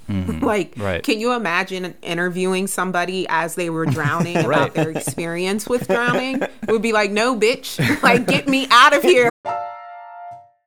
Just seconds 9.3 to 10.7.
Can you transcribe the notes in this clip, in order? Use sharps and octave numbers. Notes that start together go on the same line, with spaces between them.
D5 F5 A5 A#5 E6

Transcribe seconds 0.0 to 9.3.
like, Mm-hmm. Right. can you imagine interviewing somebody as they were drowning Right. about their experience with drowning? It would be like, no, bitch, like, get me out of here.